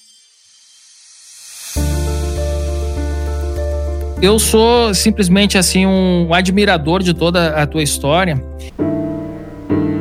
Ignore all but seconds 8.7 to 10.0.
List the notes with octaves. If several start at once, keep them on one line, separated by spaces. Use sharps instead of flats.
G2 D#3 A3 E4
G2 D#3 A3 E4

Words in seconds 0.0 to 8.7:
Eu sou simplesmente assim um admirador de toda a tua história